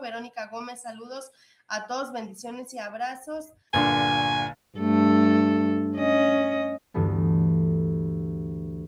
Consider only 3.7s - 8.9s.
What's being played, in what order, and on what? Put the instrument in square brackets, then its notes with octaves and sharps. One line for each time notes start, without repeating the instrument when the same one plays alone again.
[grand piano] G1 A#2 D3 [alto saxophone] G#5
[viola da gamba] G2 A3 A4
C#4 D#5
[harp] D2 G2 E3 A3 B3